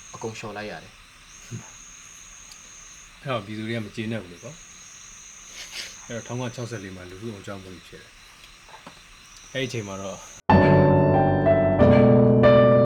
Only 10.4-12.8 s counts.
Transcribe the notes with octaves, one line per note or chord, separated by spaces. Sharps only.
G1 F#2 D3 F#3 A5
G5
E5
C#2 B2 A3 D5
D5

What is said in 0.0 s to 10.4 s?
အကုန်လျှော်လိုက်ရတယ်အဲ့တော့ပြည်သူတွေကမကျေနပ်ဘူးလေပေါ့ အဲ့တော့1964မှာလူထုအောင်ကြောင်းမှုဖြစ်တယ် အဲ့ဒီအချိန်မှာတော့